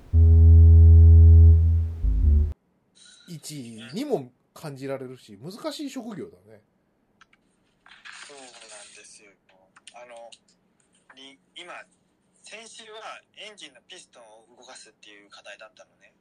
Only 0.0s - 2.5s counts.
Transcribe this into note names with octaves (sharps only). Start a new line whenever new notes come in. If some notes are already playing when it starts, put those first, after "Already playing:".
E2
G#1
D2